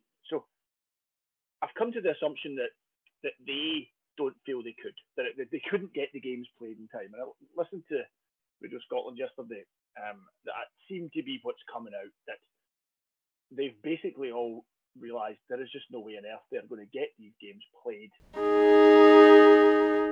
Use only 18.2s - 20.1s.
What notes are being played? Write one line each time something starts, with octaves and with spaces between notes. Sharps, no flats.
D#4 G#4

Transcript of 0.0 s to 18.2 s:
so I've come to the assumption that that they don't feel they could, that, that they couldn't get the games played in time. And I listened to Radio Scotland yesterday. Um, that seemed to be what's coming out. That they've basically all realised there is just no way on earth they're going to get these games played